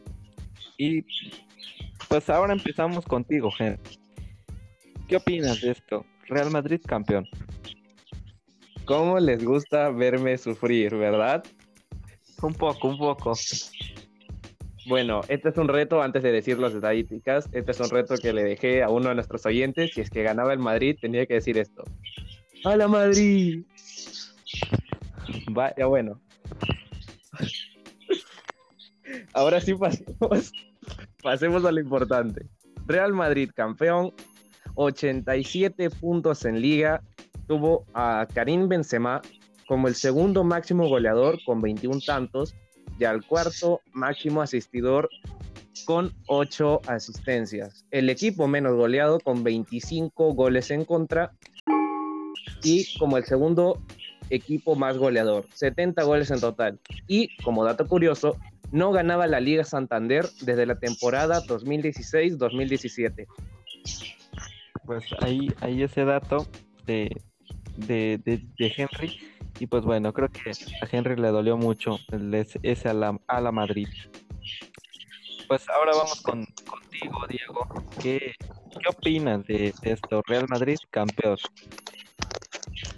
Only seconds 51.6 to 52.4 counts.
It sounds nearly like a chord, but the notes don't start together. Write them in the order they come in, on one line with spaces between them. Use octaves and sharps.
D#4 G#5 G4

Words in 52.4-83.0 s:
y como el segundo equipo más goleador, 70 goles en total. Y como dato curioso, no ganaba la Liga Santander desde la temporada 2016-2017. Pues ahí, ahí ese dato de, de, de Henry y pues bueno, creo que a Henry le dolió mucho ese a la, a la Madrid. Pues ahora vamos con, contigo, Diego. ¿Qué, ¿Qué opinas de, esto? Real Madrid campeón.